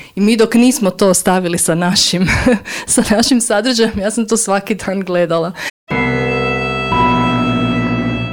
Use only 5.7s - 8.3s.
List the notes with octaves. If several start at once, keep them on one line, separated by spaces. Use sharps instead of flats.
C2 B3 E5 C7
A#1 B2 B5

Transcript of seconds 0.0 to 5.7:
i mi dok nismo to stavili sa našim, sa našim sadržajem, ja sam to svaki dan gledala